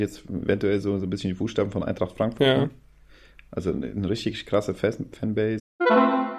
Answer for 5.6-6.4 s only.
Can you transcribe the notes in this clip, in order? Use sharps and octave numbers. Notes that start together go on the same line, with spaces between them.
F4
B4
A3
C4